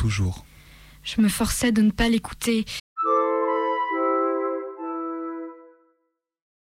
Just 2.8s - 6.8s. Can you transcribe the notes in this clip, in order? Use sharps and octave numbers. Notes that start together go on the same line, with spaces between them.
E6
E4 A4 C5 D6
C6
B5
E4 G4 C5
E4 B4 A5